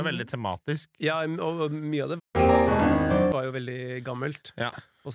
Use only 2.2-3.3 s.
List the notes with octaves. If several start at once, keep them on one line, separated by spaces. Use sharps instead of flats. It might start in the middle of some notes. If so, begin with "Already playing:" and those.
E2 A#3 C4 G4 D#7
D5 G#5 A#5
B2 G#3
G#1 D#3 B3 D4
F#3 C5 D5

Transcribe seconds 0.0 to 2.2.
jo veldig tematisk. Ja, og mye av det